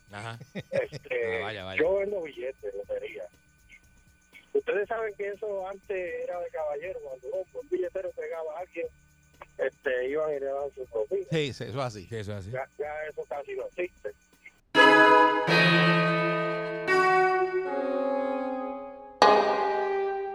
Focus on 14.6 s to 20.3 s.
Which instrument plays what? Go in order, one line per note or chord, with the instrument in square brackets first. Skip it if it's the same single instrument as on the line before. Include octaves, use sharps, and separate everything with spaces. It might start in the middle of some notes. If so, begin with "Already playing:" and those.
[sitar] D#4 G#4 B4
E3 A3 D#5
F#4
[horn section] C4 C#4 G#4
[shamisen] G#3 [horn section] G4